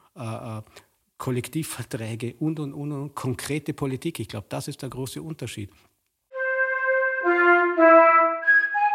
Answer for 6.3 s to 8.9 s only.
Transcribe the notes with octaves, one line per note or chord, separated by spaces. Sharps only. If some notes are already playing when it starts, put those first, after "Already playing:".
C5
F4
E4
G#6
G#5